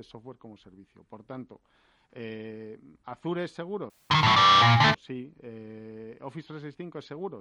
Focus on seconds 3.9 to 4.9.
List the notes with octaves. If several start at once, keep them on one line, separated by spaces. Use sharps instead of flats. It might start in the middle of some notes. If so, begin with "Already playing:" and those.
D3 D#3
A2 F#3
B4 D5
A#2
D3 A3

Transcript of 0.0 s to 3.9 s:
software como servicio. Por tanto, eh, ¿Azure es seguro?